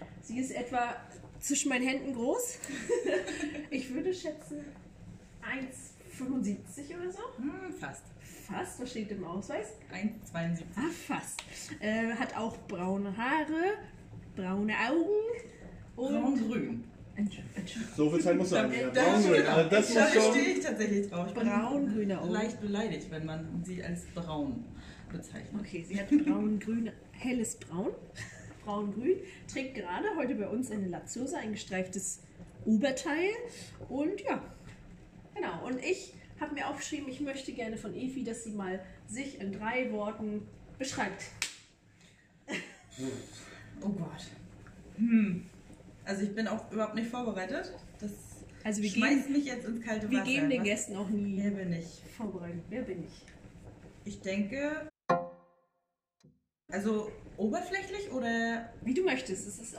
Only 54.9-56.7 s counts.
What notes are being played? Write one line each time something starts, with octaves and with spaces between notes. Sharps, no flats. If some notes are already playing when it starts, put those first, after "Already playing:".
F3 C4 F4